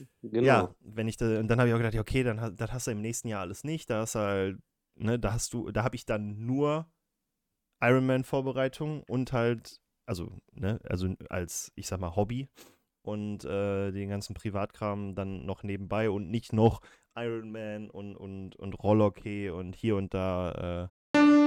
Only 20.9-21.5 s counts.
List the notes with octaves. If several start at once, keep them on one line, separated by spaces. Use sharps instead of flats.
D4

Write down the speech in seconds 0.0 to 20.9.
genau. ja, wenn ich da, und dann habe ich auch gedacht, okay, dann das hast du im nächsten Jahr alles nicht. Da hast du halt, ne, da hast du, da habe ich dann nur Ironman-Vorbereitung und halt, also, ne, also als, ich sag mal, Hobby und äh, den ganzen Privatkram dann noch nebenbei und nicht noch Ironman und, und, und Rollhockey und hier und da.